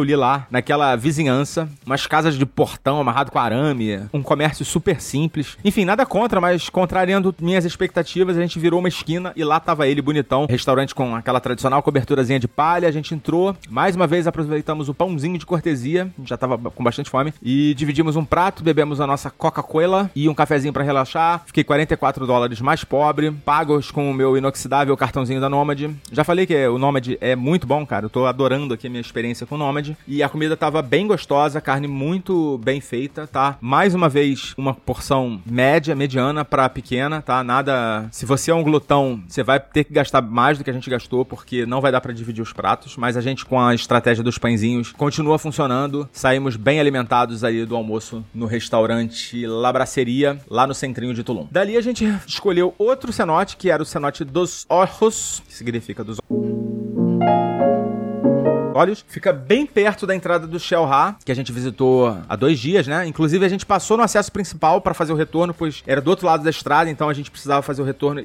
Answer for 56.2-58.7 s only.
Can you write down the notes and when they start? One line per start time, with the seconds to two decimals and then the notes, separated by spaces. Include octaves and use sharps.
56.30 A#2 G#3
56.96 A#2 F3 A#3
57.21 F5
57.27 D#5 G#5
57.59 A#2 G#3 C#5 F5
58.24 C#3 A#3 G#4 C#5
58.45 A#4 D#5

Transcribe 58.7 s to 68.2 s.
olhos. Fica bem perto da entrada do Shell Ha, que a gente visitou há dois dias, né? Inclusive, a gente passou no acesso principal para fazer o retorno, pois era do outro lado da estrada, então a gente precisava fazer o retorno.